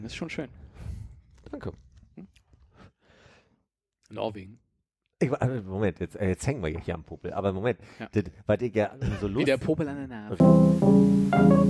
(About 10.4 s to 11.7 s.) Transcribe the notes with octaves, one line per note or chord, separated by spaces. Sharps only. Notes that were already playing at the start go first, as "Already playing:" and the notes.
Already playing: E2 C3 E3 G3 C4
E2 C#3 G3
E2 C#3 G3 F5
C#5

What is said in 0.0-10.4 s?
Das ist schon schön. Danke. Norwegen. Ich, äh, Moment, jetzt, äh, jetzt hängen wir hier am Popel. Aber Moment, Ja. das, was ich ja so Wie lustig... der Popel an der Nase.